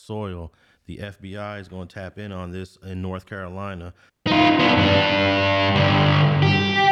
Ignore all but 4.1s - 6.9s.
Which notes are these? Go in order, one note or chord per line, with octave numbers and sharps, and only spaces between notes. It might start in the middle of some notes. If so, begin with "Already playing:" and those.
D#4 F4
B3 D4
G2 D4
G2 D3
G4